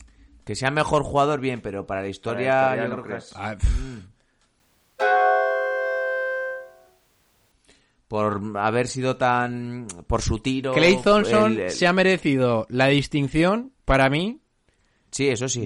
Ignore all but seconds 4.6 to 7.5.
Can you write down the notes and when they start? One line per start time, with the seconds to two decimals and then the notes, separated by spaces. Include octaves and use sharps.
5.00 F#4 G#4 C5 E5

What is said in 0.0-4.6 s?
que sea mejor jugador, bien, pero para la historia, Para la historia yo no creo que crees. es- Ah, pff.